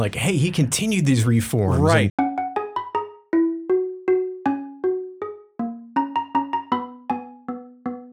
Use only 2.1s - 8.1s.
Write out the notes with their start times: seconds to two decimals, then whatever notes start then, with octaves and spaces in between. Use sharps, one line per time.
2.19 C#4 F#5
2.38 F#5
2.56 G#4 G#5
2.76 B5
2.95 G#4 A#5
3.33 E4
3.70 F#4
4.08 F#4
4.46 C#4 G#5
4.84 F#4
5.22 G#4
5.59 A#3
5.96 C#4 A#5
6.16 A#5
6.35 C#4 A#5
6.53 A#5
6.72 B3 B5
7.10 B3 G#5
7.48 B3
7.86 B3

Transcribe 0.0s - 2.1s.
like, hey, he continued these reforms. right?